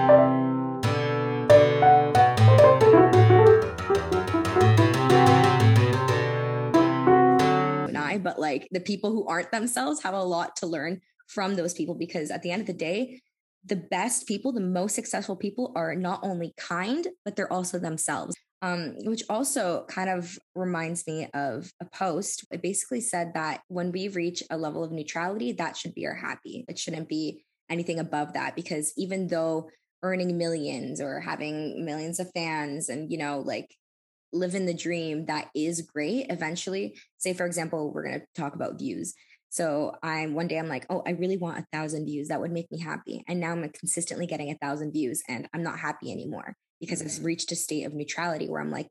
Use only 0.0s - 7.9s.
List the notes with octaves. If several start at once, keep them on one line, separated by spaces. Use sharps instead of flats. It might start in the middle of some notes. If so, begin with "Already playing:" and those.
Already playing: C3 E3
D5
E5
B2 D3
B2 D3 D5
F#5
B2 F#5
A2
C5
C3 D5
C5
B2 A4
E4
F#4
A2 F#4
F#4
A4
F#2 G4
E2
F#2
G4
E2
F#2 F#4
F#2
E4
F#2
F#4
A2
B2 E4
C3
C3 E3 F#4
C3 E3
C3
A2
B2
C3
B2 D3
C3 E3 E4
F#4
D3 F#3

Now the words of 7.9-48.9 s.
and I, mm-hmm. but like the people who aren't themselves have a lot to learn from those people because at the end of the day, the best people, the most successful people are not only kind, but they're also themselves um, which also kind of reminds me of a post. It basically said that when we reach a level of neutrality, that should be our happy. It shouldn't be anything above that because even though earning millions or having millions of fans and, you know, like living the dream, that is great. Eventually, say, for example, we're going to talk about views. So I'm one day I'm like, oh, I really want a thousand views. That would make me happy. And now I'm consistently getting a thousand views and I'm not happy anymore because I've reached a state of neutrality where I'm like,